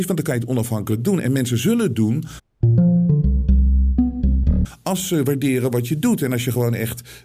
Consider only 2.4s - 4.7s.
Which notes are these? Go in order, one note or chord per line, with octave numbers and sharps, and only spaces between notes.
A#2
F3
D3
C2
C2
B3
C2
D1